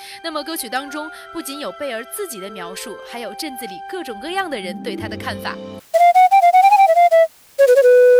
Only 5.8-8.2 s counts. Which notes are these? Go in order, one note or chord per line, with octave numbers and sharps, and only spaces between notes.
E5
F5
F#5
G5
F5
F#5
G5
G#5
G5
E5
F5
E5
C#5
B4
C#5
B4